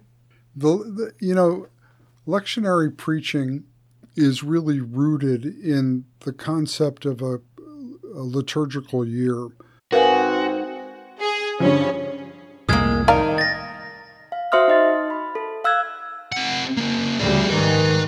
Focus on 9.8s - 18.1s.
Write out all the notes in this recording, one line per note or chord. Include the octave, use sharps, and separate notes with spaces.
G#2 C4 F#4 A#4 B4 F5 F#5
G#4
G2 D3 F3 C#4
C2 F2 A2 G#3 A#3 D#6 F6 G#6
D#3 D5 F5 A#5
A6 A#6
F5
F#4 C5 E5 C6 D#6 F6
D#4 D#5 A6
B5
A4
F5 E6 F#6 G#6
C3 F#5
C#3 A#3
D2 C#3 G3 G#4 D5
G#2 D#3 B4 G#5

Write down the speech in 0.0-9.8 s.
the, the you know, lectionary preaching is really rooted in the concept of a, a liturgical year,